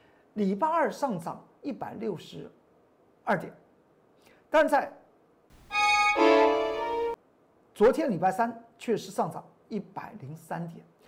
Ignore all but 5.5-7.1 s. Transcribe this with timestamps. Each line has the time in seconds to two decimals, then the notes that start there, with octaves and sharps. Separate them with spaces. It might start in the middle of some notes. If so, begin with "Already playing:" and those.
5.72 G#5 D#6 C#7
6.16 D4 E4 F4 A4 C#5
6.46 D5
6.78 A#4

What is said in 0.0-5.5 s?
礼拜二上涨一百六十二点，但在